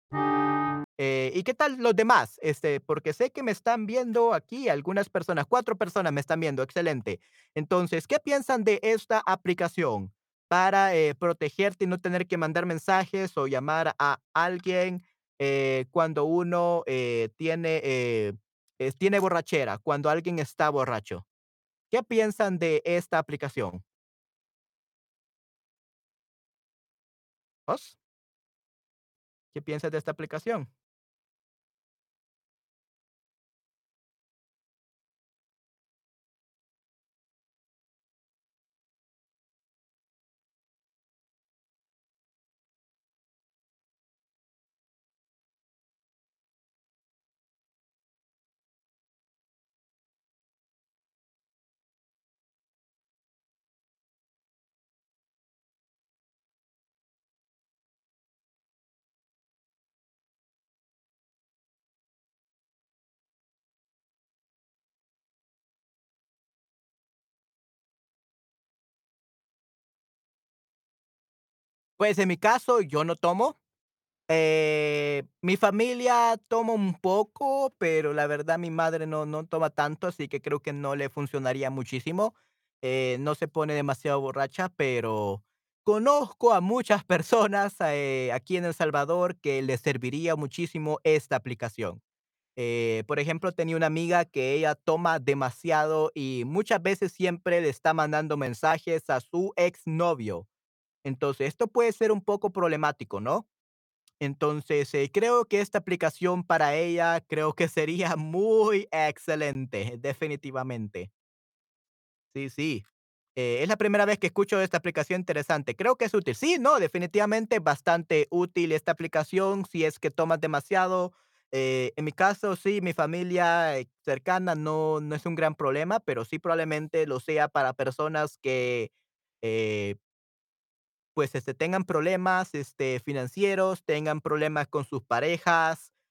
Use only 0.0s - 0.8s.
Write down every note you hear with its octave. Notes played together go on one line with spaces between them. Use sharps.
D3 D#4 G4 G#5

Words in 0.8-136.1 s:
Eh, ¿y qué tal los demás? Este, porque sé que me están viendo aquí algunas personas, 4 personas me están viendo, excelente. Entonces, ¿qué piensan de esta aplicación para, eh, protegerte y no tener que mandar mensajes o llamar a alguien eh, cuando uno eh, tiene, eh, tiene borrachera, cuando alguien está borracho. ¿Qué piensan de esta aplicación? ¿Vos? ¿Qué piensas de esta aplicación? Pues en mi caso, yo no tomo. Eh, mi familia toma un poco, pero la verdad mi madre no, no toma tanto, así que creo que no le funcionaría muchísimo. Eh, no se pone demasiado borracha, pero conozco a muchas personas eh, aquí en El Salvador que les serviría muchísimo esta aplicación. Por ejemplo, tenía una amiga que ella toma demasiado y muchas veces siempre le está mandando mensajes a su exnovio. Entonces, esto puede ser un poco problemático, ¿no? Entonces, eh, creo que esta aplicación para ella creo que sería muy excelente, definitivamente. Sí, sí. Eh, es la primera vez que escucho esta aplicación interesante. Creo que es útil. Sí, no, definitivamente bastante útil esta aplicación si es que tomas demasiado. Eh, en mi caso, sí, mi familia cercana no, no es un gran problema, pero sí probablemente lo sea para personas que pues, este, tengan problemas, este, financieros, tengan problemas con sus parejas